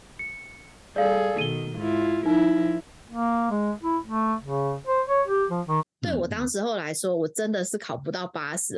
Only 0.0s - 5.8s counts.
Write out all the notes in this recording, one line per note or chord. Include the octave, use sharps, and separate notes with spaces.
C#7
G3 G#4 A4 D5 F5
B2 D#3 D#7 G7
G#2 E4 F4
F3 D#4 E4 A#4
A#3
G#3
E4
A3
C#3
C5
C#5
G4
F3
D#3